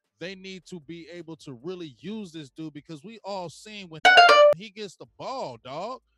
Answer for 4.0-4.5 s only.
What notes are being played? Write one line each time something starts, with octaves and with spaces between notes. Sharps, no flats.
F#5
F5
D5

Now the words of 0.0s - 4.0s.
they need to be able to really use this dude because we all seen when